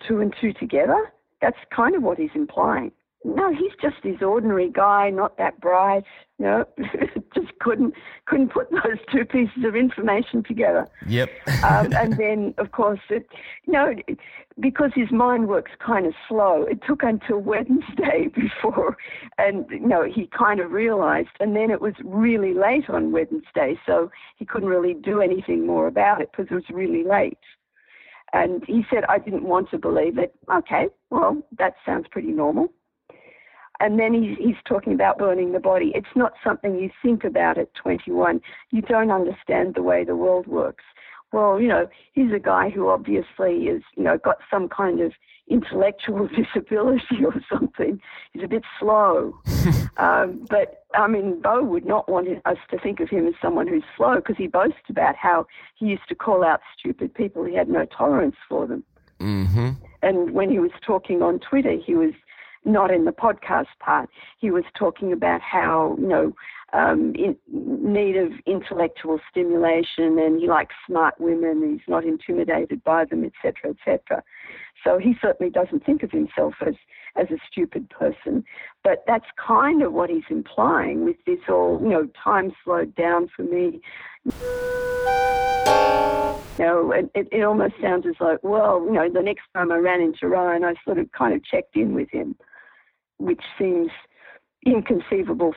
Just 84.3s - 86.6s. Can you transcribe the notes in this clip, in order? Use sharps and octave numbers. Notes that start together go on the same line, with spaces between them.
B4
G5
C#4 D4 G#4 C5 D#5 A5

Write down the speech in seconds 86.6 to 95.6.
know, it, it, it almost sounds as like, well, you know, the next time I ran into Ryan, I sort of kind of checked in with him, which seems inconceivable